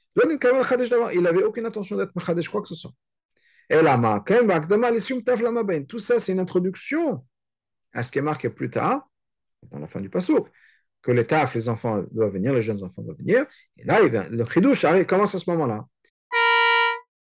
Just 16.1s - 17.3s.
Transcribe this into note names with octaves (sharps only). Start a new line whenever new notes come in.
A#4 B5